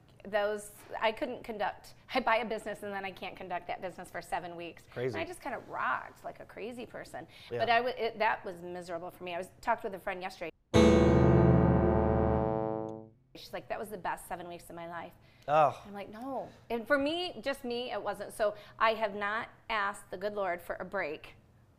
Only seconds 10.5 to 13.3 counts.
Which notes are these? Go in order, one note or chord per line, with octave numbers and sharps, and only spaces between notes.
D#1 A2 C3 E3 F3 A3 G#4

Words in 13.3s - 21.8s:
She's like, "That was the best seven weeks of my life." Oh, I'm like, no. And for me, just me, it wasn't. So I have not asked the good Lord for a break